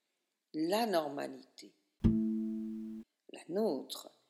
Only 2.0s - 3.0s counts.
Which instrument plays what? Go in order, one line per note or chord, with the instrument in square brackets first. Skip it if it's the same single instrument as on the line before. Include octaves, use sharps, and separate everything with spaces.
[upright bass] A3 E4